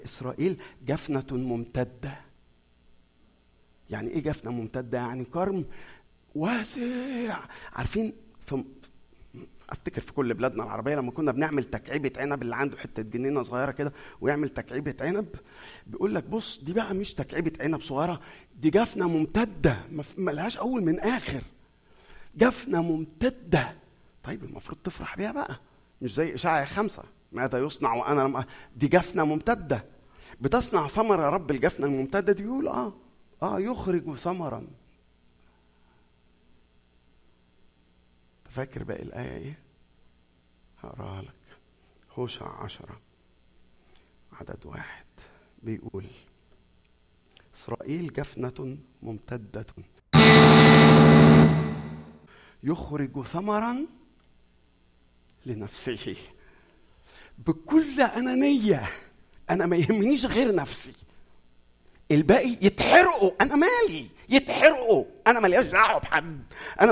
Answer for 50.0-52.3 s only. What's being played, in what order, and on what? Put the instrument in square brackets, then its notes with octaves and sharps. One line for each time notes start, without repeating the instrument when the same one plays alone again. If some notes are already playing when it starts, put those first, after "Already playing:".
[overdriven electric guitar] D#2 A3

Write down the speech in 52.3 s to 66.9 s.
يخرج ثمرا لنفسه. بكل أنانية أنا ما يهمنيش غير نفسي. الباقي يتحرقوا. أنا مالي؟ يتحرقوا. أنا ملياش دعوة بحد. أنا